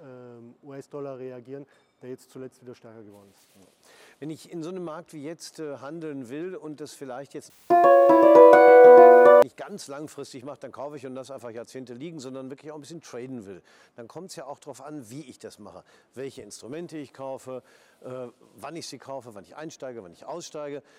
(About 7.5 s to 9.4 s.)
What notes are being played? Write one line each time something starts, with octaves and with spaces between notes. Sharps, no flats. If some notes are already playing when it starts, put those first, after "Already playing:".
F4
C#5
E4
D5
B4
F#5
E5
B3
F4
D5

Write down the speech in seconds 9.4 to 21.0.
nicht ganz langfristig mache, dann kaufe ich und lasse einfach Jahrzehnte liegen, sondern wirklich auch ein bisschen traden will, dann kommt es ja auch darauf an, wie ich das mache. Welche Instrumente ich kaufe, äh, wann ich sie kaufe, wann ich einsteige, wann ich aussteige.